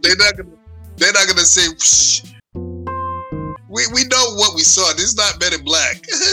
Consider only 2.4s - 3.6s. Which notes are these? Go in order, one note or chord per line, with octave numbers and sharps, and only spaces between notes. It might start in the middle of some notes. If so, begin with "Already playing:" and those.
F2 F3 B3
C5
F#1 C#2 D#3